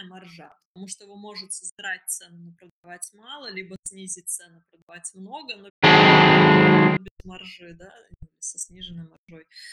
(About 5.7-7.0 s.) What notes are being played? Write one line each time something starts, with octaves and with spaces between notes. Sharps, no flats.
D#3 F#3 G#3 C4 G#4 A4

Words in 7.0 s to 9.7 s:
без маржи, да, со сниженной маржой.